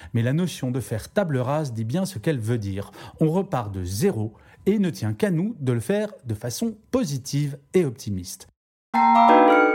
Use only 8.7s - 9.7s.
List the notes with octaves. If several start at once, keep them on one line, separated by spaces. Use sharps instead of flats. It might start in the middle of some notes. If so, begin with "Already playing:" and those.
A#3 G5 A5 A#5 C7
F5 B5 D6 E6
D4 D#4 F#4 B4 D#5 G5
A4 F6 C#7